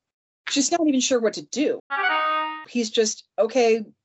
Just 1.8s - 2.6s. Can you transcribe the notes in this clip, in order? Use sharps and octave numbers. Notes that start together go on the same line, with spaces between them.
C#4
G4
F#5
D#4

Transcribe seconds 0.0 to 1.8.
just not even sure what to do.